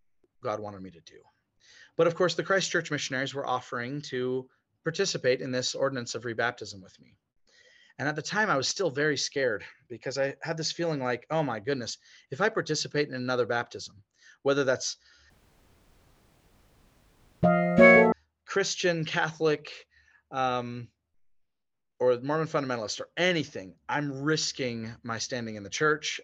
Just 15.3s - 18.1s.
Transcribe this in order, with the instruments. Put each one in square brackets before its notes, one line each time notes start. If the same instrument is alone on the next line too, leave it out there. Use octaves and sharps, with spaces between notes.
[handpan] F3 D#5 F5
[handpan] A#3 F#4 E5 [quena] C#5
[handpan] A4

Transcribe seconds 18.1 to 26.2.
Christian, Catholic, um, or Mormon fundamentalist or anything, I'm risking my standing in the church.